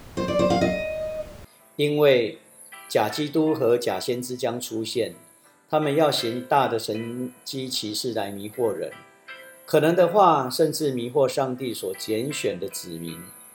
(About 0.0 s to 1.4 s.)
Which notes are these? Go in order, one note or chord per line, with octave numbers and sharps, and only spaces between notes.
C5
D5
C5
F5
D#5